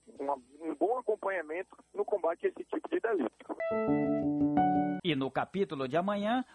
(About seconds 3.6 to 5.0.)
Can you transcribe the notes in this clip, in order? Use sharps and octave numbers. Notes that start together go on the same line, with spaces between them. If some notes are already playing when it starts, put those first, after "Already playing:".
Already playing: E5
A3
D3
D3
D3
D3
F#3 F#5
D3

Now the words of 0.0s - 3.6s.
uma, um bom acompanhamento no combate a esse tipo de delito.